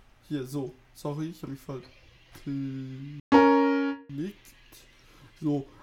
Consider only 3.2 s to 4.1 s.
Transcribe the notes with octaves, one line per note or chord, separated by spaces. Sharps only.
C#4 A#4